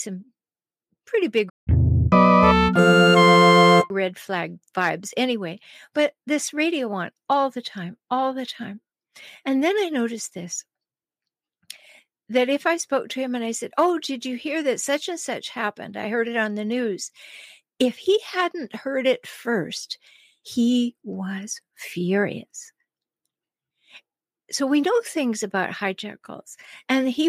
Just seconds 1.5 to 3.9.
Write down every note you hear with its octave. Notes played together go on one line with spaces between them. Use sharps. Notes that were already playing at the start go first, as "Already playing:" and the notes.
E2 A2 C3
F#3 B3 B4 D5 D#5
D2 A4
F3 A4 C5 F5 F6
C6